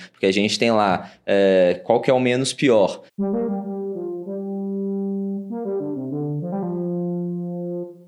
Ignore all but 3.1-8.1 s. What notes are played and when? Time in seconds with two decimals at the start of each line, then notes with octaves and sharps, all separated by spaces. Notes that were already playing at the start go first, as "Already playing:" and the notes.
3.18 G3
3.33 A#3
3.48 G3
3.64 G3
3.95 F3
4.26 G3
5.50 A#3
5.65 G3
5.80 D3
5.96 C3
6.11 D3
6.42 F3
6.52 G3
6.63 F3